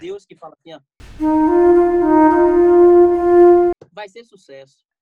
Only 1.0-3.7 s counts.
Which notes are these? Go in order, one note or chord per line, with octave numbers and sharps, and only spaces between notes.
D#4
F4
F4
D#4
F4
F4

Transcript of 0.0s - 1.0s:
Deus que fala assim, ó,